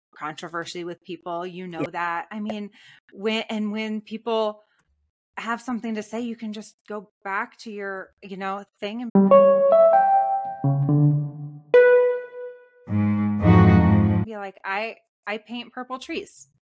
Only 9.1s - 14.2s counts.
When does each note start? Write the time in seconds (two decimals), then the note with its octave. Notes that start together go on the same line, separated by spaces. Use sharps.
9.15 G3
9.31 C#5
9.72 E5
9.93 G5
10.64 C#3
10.89 D3
11.74 B4
12.90 G#2
13.40 F2 G#2 E3 D#4 F#4
13.81 G#2 F3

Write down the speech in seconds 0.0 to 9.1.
controversy with people. You know that. I mean, when and when people have something to say, you can just go back to your, you know, thing and